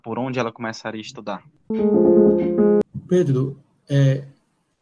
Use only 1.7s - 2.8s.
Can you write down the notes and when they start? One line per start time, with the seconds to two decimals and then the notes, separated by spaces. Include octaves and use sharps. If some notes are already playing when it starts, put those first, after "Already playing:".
Already playing: A3
1.79 G#3
1.94 F3
2.05 F3
2.16 G#3
2.26 F3
2.42 F3
2.58 G#3